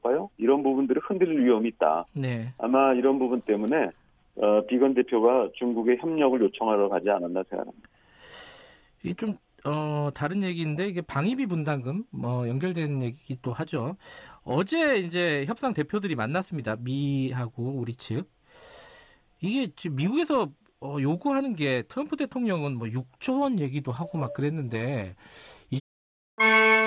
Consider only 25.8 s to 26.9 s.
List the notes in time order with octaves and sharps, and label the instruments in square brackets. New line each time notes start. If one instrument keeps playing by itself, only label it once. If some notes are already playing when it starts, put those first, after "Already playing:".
[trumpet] A3 [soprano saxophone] C#6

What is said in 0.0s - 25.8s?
할까요? 이런 부분들이 흔들릴 위험이 있다. 네. 아마 이런 부분 때문에 어, 비건 대표가 중국에 협력을 요청하러 가지 않았나 생각합니다. 이게 좀 어, 다른 얘기인데 이게 방위비 분담금 뭐 연결되는 얘기도 하죠. 어제 이제 협상 대표들이 만났습니다. 미하고 우리 측. 이게 지금 미국에서 어, 요구하는 게 트럼프 대통령은 뭐 6조 원 얘기도 하고 막 그랬는데 이